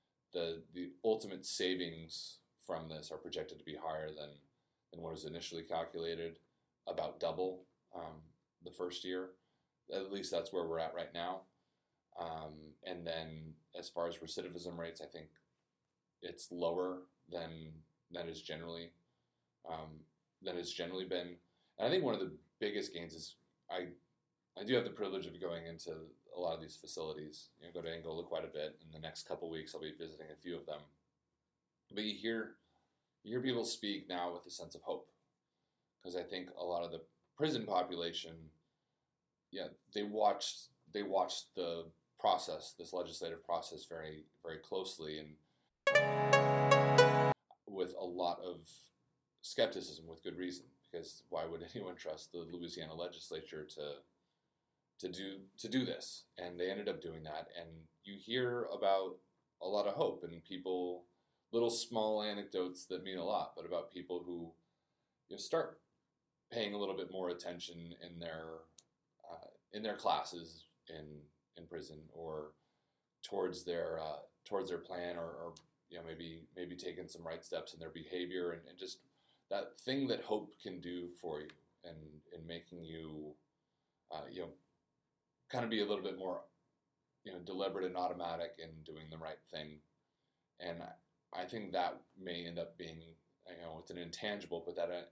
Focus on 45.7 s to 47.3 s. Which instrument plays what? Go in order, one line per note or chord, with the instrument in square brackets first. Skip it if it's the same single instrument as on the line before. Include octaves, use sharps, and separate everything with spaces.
[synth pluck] C#5
[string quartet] C#3 E3 G#3 B3 [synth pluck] D5
[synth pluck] C#5
C#5
B4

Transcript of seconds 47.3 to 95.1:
with a lot of skepticism, with good reason, because why would anyone trust the Louisiana legislature to to do to do this? And they ended up doing that, and you hear about a lot of hope and people, little small anecdotes that mean a lot, but about people who you know, start paying a little bit more attention in their uh, in their classes in in prison or towards their uh, towards their plan or, or, you know maybe maybe taking some right steps in their behavior and, and, just that thing that hope can do for you and in making you, uh, you know, kind of be a little bit more, you know, deliberate and automatic in doing the right thing. And I think that may end up being, you know, it's an intangible, but that uh,